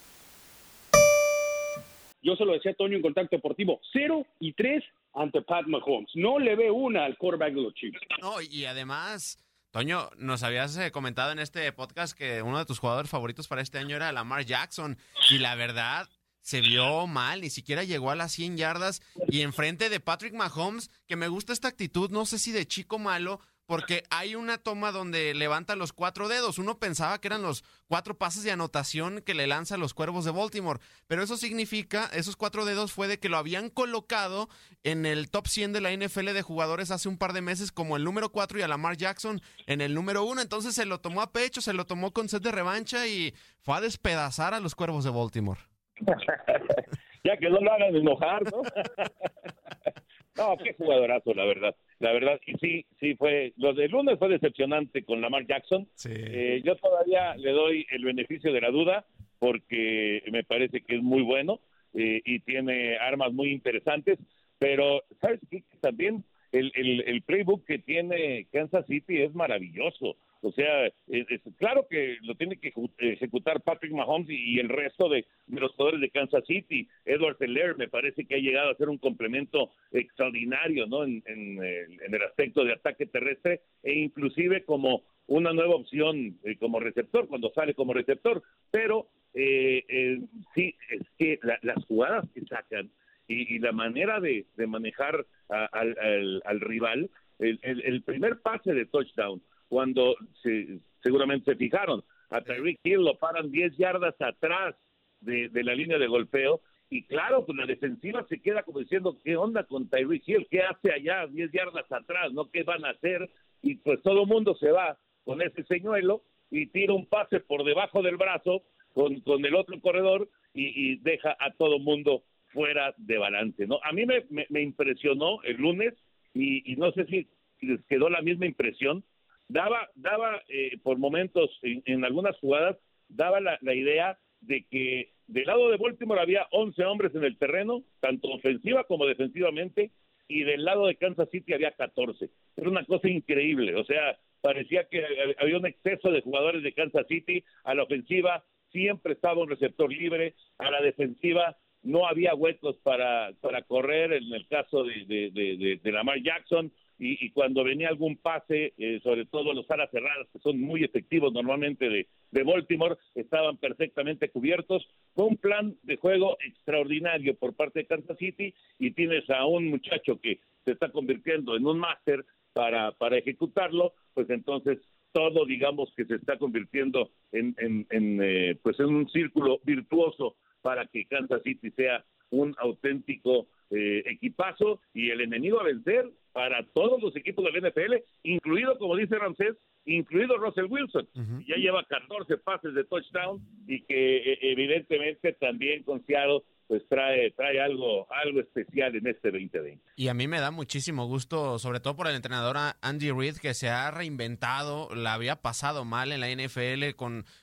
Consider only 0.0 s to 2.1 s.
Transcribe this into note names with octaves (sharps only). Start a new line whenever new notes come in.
D5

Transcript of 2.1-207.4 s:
Yo se lo decía a Toño en Contacto Deportivo, 0 y 3 ante Pat Mahomes. No le ve una al quarterback de los Chiefs. No, y además... Toño, nos habías eh, comentado en este podcast que uno de tus jugadores favoritos para este año era Lamar Jackson. Y la verdad, se vio mal, ni siquiera llegó a las 100 yardas y enfrente de Patrick Mahomes, que me gusta esta actitud, no sé si de chico malo, porque hay una toma donde levanta los cuatro dedos. Uno pensaba que eran los cuatro pases de anotación que le lanza a los cuervos de Baltimore, pero eso significa, esos cuatro dedos fue de que lo habían colocado en el top 100 de la NFL de jugadores hace un par de meses como el número 4 y a Lamar Jackson en el número 1. Entonces se lo tomó a pecho, se lo tomó con sed de revancha y fue a despedazar a los cuervos de Baltimore. ya que no lo hagan enojar, ¿no? no, qué jugadorazo, la verdad. La verdad que sí, sí fue. Lo del lunes fue decepcionante con Lamar Jackson. Eh, yo todavía le doy el beneficio de la duda porque me parece que es muy bueno eh, y tiene armas muy interesantes. Pero, ¿sabes qué? También el, el, el playbook que tiene Kansas City es maravilloso. O sea, es, claro que lo tiene que ejecutar Patrick Mahomes y, el resto de, los jugadores de Kansas City. Edward Seller me parece que ha llegado a ser un complemento extraordinario, ¿no? En, el aspecto de ataque terrestre e inclusive como una nueva opción eh, como receptor, cuando sale como receptor. Pero eh, eh, sí, es que las jugadas que sacan y, la manera de, manejar al, rival, el primer pase de touchdown cuando se, seguramente se fijaron. A Tyreek Hill lo paran 10 yardas atrás de, la línea de golpeo. Y claro, pues la defensiva se queda como diciendo, ¿qué onda con Tyreek Hill? ¿Qué hace allá 10 yardas atrás? ¿No? ¿Qué van a hacer? Y pues todo el mundo se va con ese señuelo y tira un pase por debajo del brazo con, con el otro corredor y, deja a todo mundo fuera de balance, ¿no? A mí me, me, impresionó el lunes y, y no sé si les quedó la misma impresión daba, daba eh, por momentos en, algunas jugadas, daba la, idea de que del lado de Baltimore había 11 hombres en el terreno, tanto ofensiva como defensivamente, y del lado de Kansas City había 14. Era una cosa increíble, o sea, parecía que había un exceso de jugadores de Kansas City, a la ofensiva siempre estaba un receptor libre, a la defensiva no había huecos para, para correr, en el caso de, de, de Lamar Jackson, y, cuando venía algún pase, eh, sobre todo los alas cerradas, que son muy efectivos normalmente de, de Baltimore, estaban perfectamente cubiertos. Fue un plan de juego extraordinario por parte de Kansas City y tienes a un muchacho que se está convirtiendo en un máster para, para ejecutarlo, pues entonces todo digamos que se está convirtiendo en, en, en eh, pues en un círculo virtuoso para que Kansas City sea un auténtico eh, equipazo y el enemigo a vencer para todos los equipos del NFL, incluido, como dice Ramsés, incluido Russell Wilson. Ya lleva 14 pases de touchdown y que eh, evidentemente también con Seattle pues trae, trae algo, algo especial en este 2020. Y a mí me da muchísimo gusto, sobre todo por el entrenador Andy Reid, que se ha reinventado, la había pasado mal en la NFL, con